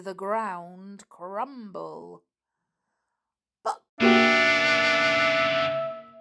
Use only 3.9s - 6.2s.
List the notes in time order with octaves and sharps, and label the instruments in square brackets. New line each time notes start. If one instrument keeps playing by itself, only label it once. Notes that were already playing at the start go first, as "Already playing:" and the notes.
[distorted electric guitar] C#3 B3 [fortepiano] A#3 F#4 G4 [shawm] D4 [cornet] E5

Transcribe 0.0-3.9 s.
the ground crumble. But